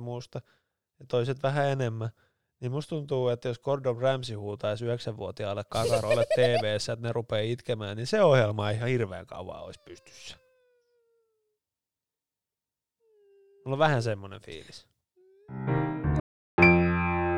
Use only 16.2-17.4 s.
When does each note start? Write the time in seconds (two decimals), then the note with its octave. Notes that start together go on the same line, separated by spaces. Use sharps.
16.58 F2 D7